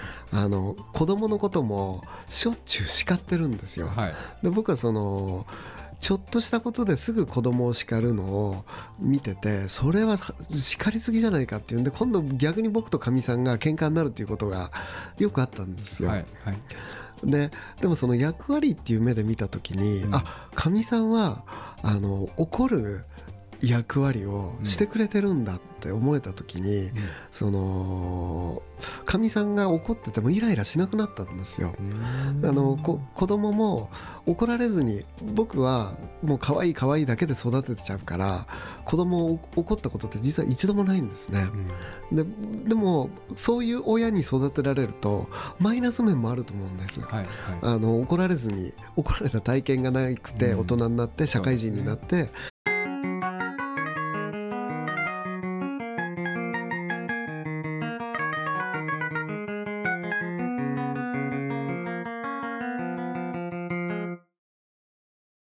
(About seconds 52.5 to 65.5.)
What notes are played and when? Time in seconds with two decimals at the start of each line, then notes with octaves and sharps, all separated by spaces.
52.67 F#3 G#4
52.85 C#4
53.04 F#3
53.22 F#3 F#4
53.40 C#4 A#4
53.58 C#4 B4
53.77 D#3 C#5
53.86 D#5
53.96 D#3 C#5
54.14 G#3
54.33 G#3
54.52 B3
54.70 D#3
54.88 F#3 D#5
54.97 F5
55.06 F#3 D#5
55.25 F#3
55.43 F#3
55.61 C#4
55.80 A#3
55.98 F3 G#5
56.17 F3
56.26 G#5
56.36 A#3
56.54 F3 A#5
56.71 F3 A#5
56.90 A#3 G#5
57.09 A#3 G#5
57.28 D#3
57.45 D#3
57.64 D#3
57.82 A#3
58.00 A#3
58.15 D#5
58.19 D#3 C#5
58.33 D#3 D#5
58.46 C#5
58.55 F#3 B4
58.74 D#3 A#4
58.88 C#5
58.92 D#3
59.01 B4
59.11 D#3 A#4
59.29 G#3
59.48 G#3
59.66 G#3
59.85 F3 F#5
60.03 G#3
60.12 G#5
60.21 F3
60.39 B3
60.58 C#3
60.77 B3
60.96 B3
61.14 C#3
61.32 C#3
61.50 A#3
61.69 F3
61.86 A#3
62.06 A#3
62.24 C#4
62.43 A#3
62.61 B3
62.79 F3
62.98 B3
63.15 F3
63.34 F3
63.52 F3
63.70 F3
63.90 G#3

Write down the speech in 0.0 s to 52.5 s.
あの子供のこともしょっちゅう叱ってるんですよ。はいで僕はそのちょっとしたことですぐ子供を叱るのを見ててそれは叱りすぎじゃないかっていうんで今度逆に僕とかみさんが喧嘩になるっていうことがよくあったんですよ。はいはい。ででもその役割っていう目で見た時に、うんあかみさんはあの怒る役割をしてくれてるんだって思えた時に、そのかみさんが怒っててもイライラしなくなったんですよ。あのこ子供も怒られずに僕はもう可愛い可愛いだけで育てちゃうから子供を怒ったことって実は一度もないんですね。ででもそういう親に育てられるとマイナス面もあると思うんです。はいはいあの怒られずに怒られた体験がなくてうん大人になって社会人になって